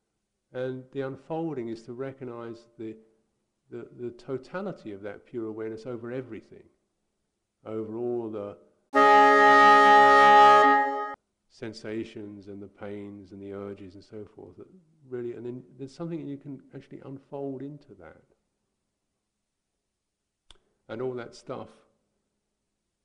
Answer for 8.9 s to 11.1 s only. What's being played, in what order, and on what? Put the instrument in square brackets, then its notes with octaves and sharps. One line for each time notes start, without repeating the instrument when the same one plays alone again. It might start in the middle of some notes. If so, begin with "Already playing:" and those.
[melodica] C#4 G#4 D#5